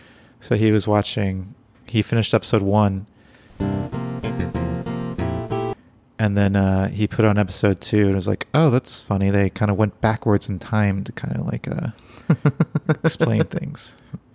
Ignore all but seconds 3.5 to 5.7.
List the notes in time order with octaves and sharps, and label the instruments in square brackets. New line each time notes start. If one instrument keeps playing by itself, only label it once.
[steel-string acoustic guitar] E2 C3 E3 A#3 D4 [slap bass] G2
[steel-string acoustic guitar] C3 F3 A#3
[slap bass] A2 [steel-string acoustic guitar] C3 F3 A#3
[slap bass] F2
[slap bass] E2 [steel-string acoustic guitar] C3 F3 A#3
[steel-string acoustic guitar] C3 F3 A#3
[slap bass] F2 [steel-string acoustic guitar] A#2 A3 E4 G4
[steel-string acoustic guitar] A#2 A3 E4 G4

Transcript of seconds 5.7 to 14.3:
and then uh, he put on episode two, and was like, "Oh, that's funny." They kind of went backwards in time to kind of like uh, explain things.